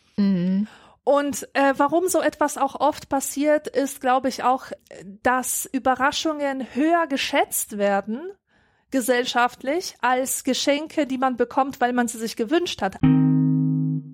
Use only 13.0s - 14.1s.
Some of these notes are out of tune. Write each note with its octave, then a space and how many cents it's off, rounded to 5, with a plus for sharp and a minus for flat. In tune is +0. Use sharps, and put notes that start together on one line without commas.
D#3 +0 C4 +0